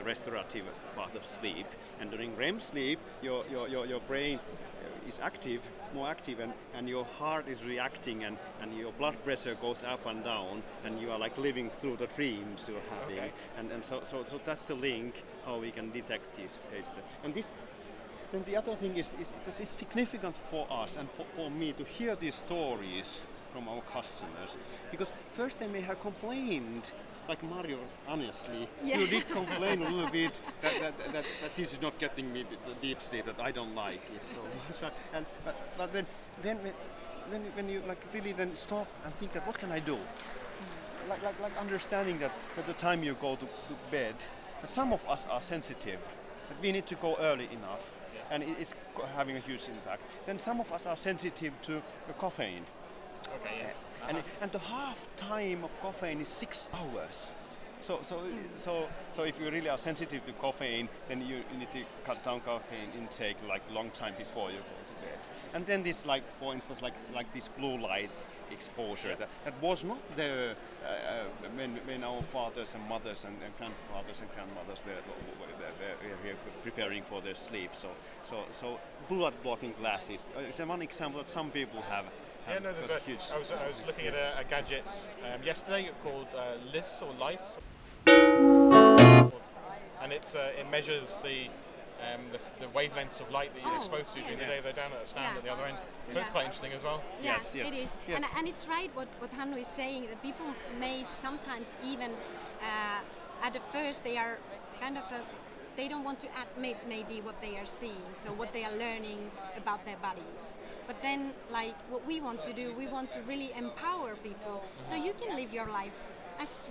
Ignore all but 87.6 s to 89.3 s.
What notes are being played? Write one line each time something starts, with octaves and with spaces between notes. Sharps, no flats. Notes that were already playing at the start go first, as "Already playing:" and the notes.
D#4 E4 B4 C#5
C#4
A3 F#4
B2 G#3 F4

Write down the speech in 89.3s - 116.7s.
or, and it's uh, it measures the, um, the the wavelengths of light that you're Oh, exposed to during the day. They're down at a stand Yeah. at the other end, so it's quite interesting as well. Yeah, Yes, yes, it is. yes. And, and it's right what, what Hannu is saying that people may sometimes even, uh, at the first, they are kind of a, they don't want to admit maybe what they are seeing, so what they are learning about their bodies. But then, like, what we want to do, we want to really empower people so you can live your life as